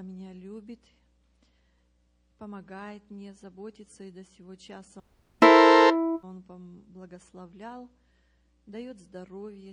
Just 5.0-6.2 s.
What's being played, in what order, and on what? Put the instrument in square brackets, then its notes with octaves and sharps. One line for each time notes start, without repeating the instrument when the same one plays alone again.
[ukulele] E4 [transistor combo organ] A4 A#4 C5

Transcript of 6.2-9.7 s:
Он благословлял, дает здоровье,